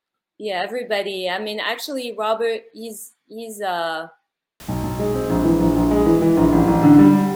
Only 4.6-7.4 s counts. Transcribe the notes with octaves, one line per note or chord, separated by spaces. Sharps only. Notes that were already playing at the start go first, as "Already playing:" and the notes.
B1
B1
G#3
C4
A#1
E3
A#1
A#1
G#3
E3
E3
A#1
A1
A1
D3
G3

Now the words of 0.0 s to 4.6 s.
yeah, everybody. I mean, actually, Robert, he's, he's, uh,